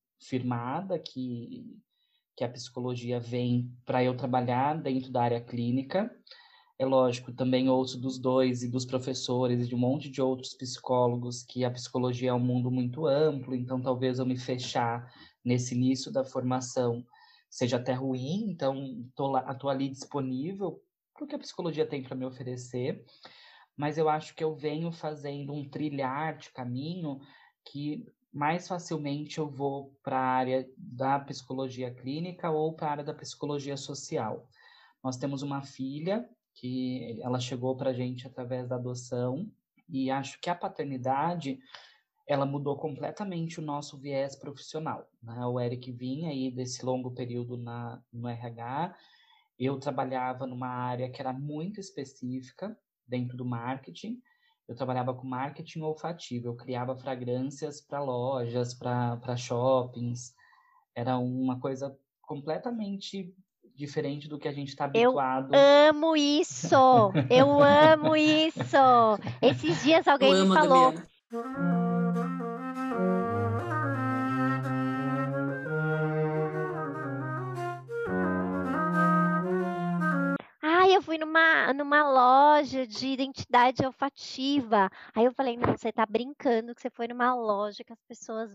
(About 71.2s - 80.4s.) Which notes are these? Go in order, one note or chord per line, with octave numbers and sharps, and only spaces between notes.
A#3
C4
F3 C#4
A#3
A#3
C4
A#3
C4
C4
F#3 A#3
G#2
A#2 F4
D#4
C#4
C4
C3
C#4
C4
C#3
C#4
C5
D#3 A#4
F#4
F#4
C3 F4
D#4
C#4
D#4
C#4
D#4
F#4
F4
A#4
F#2 F#4
D#4
F4
C#4
C4
F3 D#4
D#4
F#3 F4
F#4
F4
F3
D#4
C#4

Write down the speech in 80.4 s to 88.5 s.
Ah, eu fui numa, numa loja de identidade olfativa. Aí eu falei, não, você tá brincando que você foi numa loja que as pessoas